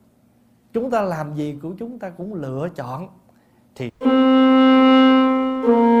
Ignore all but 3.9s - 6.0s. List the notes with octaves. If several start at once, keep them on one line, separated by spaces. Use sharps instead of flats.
C4
A#3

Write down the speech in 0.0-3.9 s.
chúng ta làm gì của chúng ta cũng lựa chọn. Thì